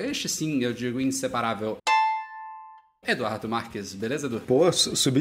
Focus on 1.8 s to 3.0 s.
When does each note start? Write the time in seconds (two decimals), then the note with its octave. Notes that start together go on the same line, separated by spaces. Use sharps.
1.87 A5 C6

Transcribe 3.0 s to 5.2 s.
Eduardo Marques. Beleza, Edu? Pô, subi